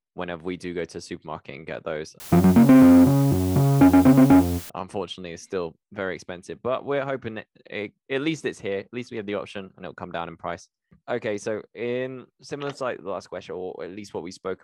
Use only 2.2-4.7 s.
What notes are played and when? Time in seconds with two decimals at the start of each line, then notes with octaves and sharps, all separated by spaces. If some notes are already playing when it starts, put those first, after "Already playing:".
2.32 F#2 F3
2.44 F#3
2.56 C#3 A#3
2.69 C4
2.82 F#2
3.06 C#3
3.31 F#2
3.56 C#3
3.80 F2 C#4
3.93 C#4
4.05 C#3 C4
4.17 C4
4.30 F2 C#4